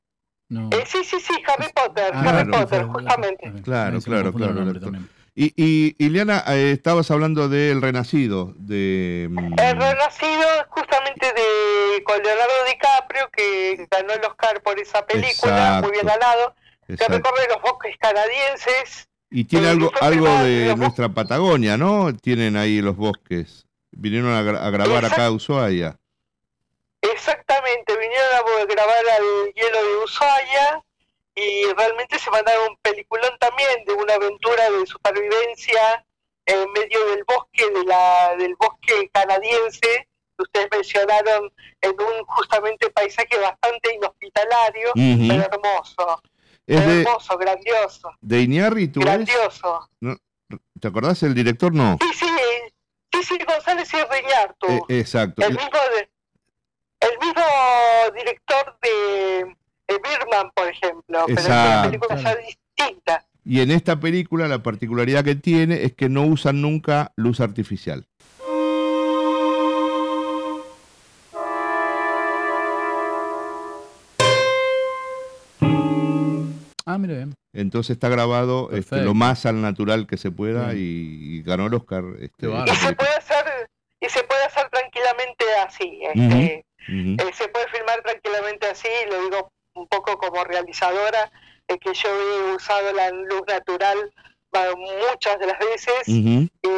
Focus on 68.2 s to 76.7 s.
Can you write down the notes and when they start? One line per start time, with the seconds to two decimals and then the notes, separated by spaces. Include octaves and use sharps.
68.43 D#4 C5
71.35 E4 F4 G#4 D5 E5 B5
74.20 C5
75.62 D#3 C#4 D4 G#4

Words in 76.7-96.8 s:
Ah, mira bien. Entonces está grabado este, lo más al natural que se pueda y, y ganó el Oscar. Este, y se puede hacer tranquilamente así. Este, eh, se puede filmar tranquilamente así, lo digo un poco como realizadora, es que yo he usado la luz natural muchas de las veces y